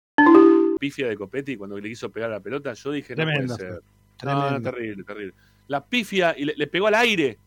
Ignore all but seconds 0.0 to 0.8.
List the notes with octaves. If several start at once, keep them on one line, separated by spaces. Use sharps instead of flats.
D4
E4
G4